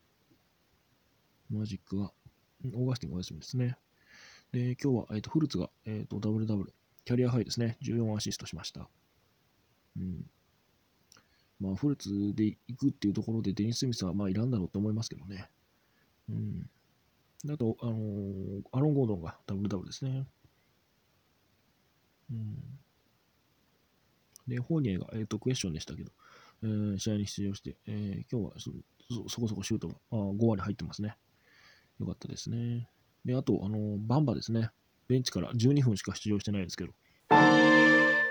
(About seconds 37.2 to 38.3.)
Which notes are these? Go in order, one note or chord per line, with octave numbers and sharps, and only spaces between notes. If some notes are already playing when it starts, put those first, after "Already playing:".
D#2 D3 A#4 C5 D5 A5 A6